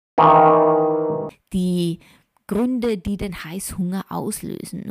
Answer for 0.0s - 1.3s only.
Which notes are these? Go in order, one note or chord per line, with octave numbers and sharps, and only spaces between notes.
D#3 E3